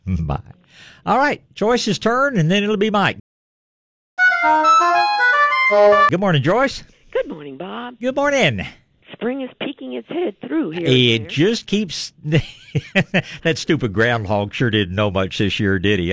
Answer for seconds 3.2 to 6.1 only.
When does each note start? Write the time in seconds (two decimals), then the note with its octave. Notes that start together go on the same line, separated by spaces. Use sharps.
4.19 F#5
4.31 F5
4.43 D#4
4.64 E6
4.80 F4
4.94 G#5
5.19 B4
5.33 D5
5.51 C6
5.71 G#3
5.92 D5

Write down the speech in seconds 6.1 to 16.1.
Good morning, Joyce. Good morning, Bob. Good morning spring is peeking its head through here. It just keeps. that stupid groundhog sure didn't know much this year, did he?